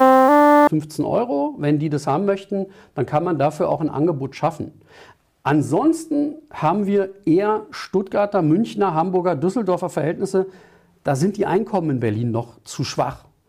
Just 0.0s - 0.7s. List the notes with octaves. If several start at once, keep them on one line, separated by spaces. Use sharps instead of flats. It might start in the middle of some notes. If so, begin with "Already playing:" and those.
Already playing: C4
D4